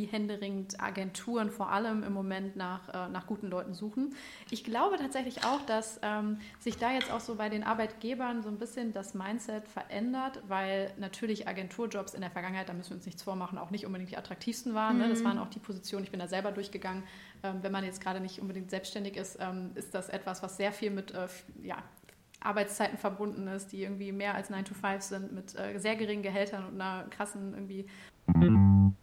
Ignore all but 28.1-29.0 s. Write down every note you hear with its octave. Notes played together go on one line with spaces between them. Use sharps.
F2
E2
F3
A2
G2